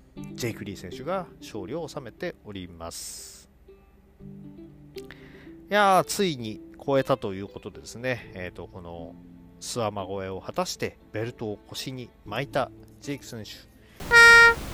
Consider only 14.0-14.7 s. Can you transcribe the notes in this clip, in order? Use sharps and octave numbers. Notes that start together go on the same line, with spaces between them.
A#4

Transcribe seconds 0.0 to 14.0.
ジェイク・リー選手が勝利を収めておりますいやついに超えたということでですね、えーと、このスワマ越えを果たしてベルトを腰に巻いたジェイク選手